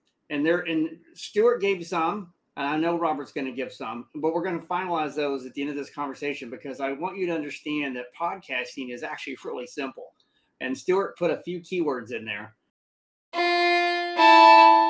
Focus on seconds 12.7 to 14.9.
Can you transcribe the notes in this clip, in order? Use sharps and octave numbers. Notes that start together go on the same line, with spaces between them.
F4
E4 A5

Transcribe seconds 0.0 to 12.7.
And there and Stuart gave some, and I know Robert's going to give some, but we're going to finalize those at the end of this conversation because I want you to understand that podcasting is actually really simple. And Stuart put a few keywords in there.